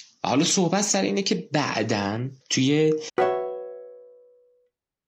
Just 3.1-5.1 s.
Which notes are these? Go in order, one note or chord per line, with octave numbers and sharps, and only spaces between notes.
F#4 B4 C#5 E5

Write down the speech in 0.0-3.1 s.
حالا صحبت سر اینه که بعدا توی